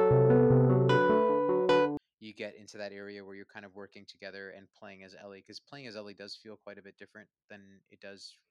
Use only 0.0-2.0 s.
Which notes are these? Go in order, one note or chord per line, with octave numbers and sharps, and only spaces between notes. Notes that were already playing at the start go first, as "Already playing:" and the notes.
Already playing: F#3 A4
C3
B3
C3
F#3
D3 B4
A3
D3
F#3
D3 B4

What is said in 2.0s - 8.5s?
you get into that area where you're kind of working together and playing as Ellie? Because playing as Ellie does feel quite a bit different than it does